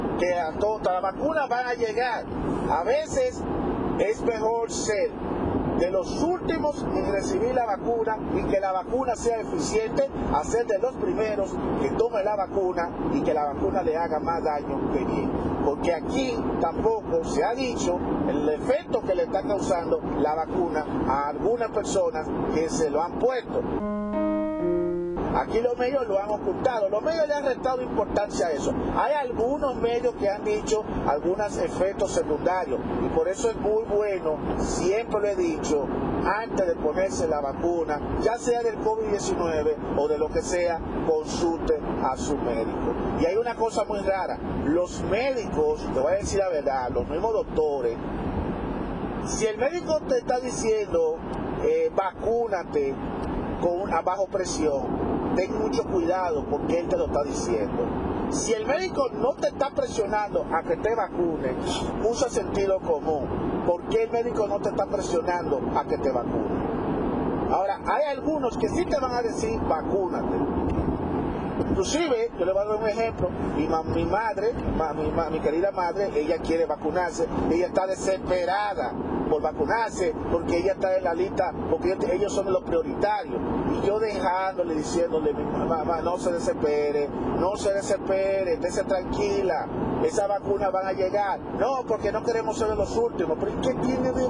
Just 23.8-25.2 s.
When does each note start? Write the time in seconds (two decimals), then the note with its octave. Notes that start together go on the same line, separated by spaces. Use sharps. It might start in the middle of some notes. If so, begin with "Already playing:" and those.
Already playing: G#3
24.13 D#4
24.59 F3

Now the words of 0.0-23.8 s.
que a todas las vacunas van a llegar. A veces es mejor ser de los últimos en recibir la vacuna y que la vacuna sea eficiente, a ser de los primeros que tomen la vacuna y que la vacuna le haga más daño que bien. Porque aquí tampoco se ha dicho el efecto que le está causando la vacuna a algunas personas que se lo han puesto.